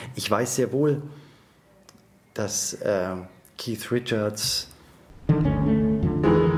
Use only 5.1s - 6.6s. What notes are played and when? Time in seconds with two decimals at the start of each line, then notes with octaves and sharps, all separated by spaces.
5.29 D3 D#3
5.44 G1 D2 C#4
5.66 A3
6.03 F2 D3
6.23 D#3 E3 G#3